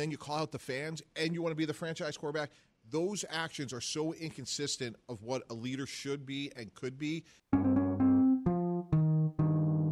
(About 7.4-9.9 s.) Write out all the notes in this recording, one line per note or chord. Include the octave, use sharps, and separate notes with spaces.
G2 C#4
C4
C#4
C4
F3
D#3
G2 D#3